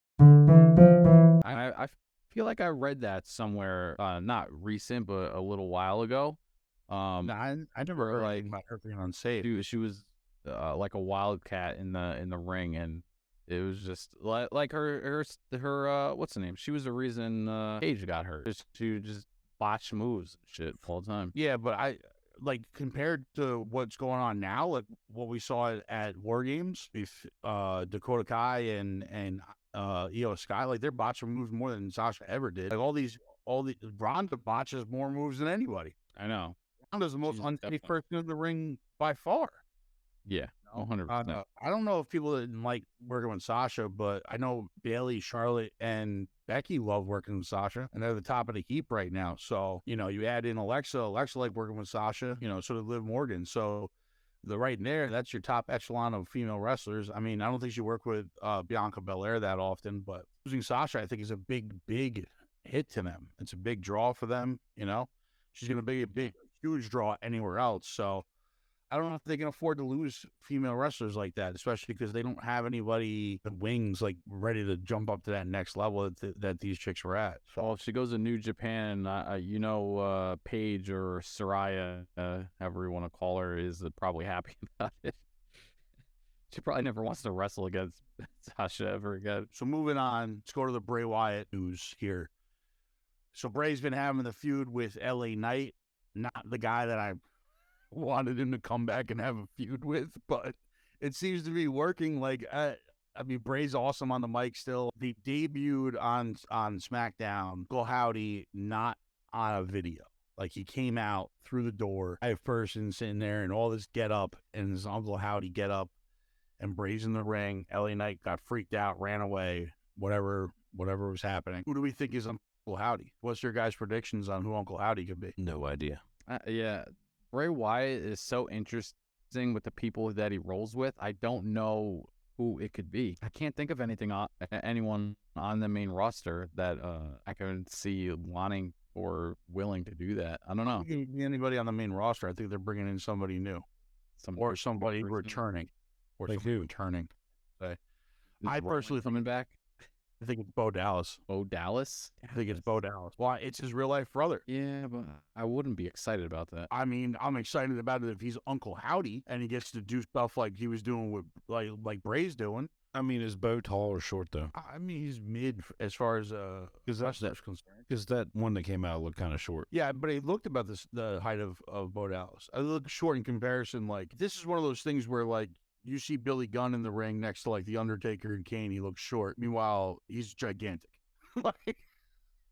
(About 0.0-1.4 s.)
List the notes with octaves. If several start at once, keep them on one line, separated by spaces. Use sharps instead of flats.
D3
E3
F3
E3